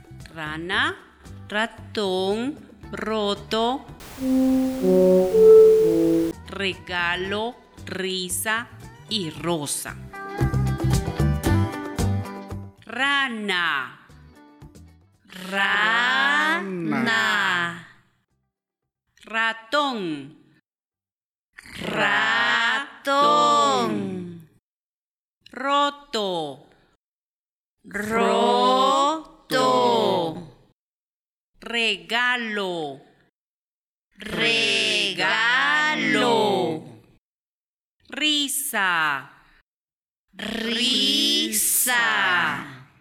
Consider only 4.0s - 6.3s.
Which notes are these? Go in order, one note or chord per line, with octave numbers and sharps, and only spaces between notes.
C4
F#3
A4
E3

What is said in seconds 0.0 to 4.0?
Rana, ratón, roto,